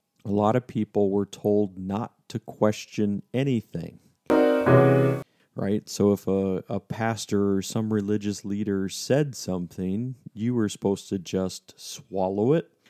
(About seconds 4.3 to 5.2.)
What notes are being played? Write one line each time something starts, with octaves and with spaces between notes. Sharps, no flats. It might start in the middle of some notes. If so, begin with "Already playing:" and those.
Already playing: C4 D#4 F#4 A#4 D5
C3 E3 G#3 C#4 F#4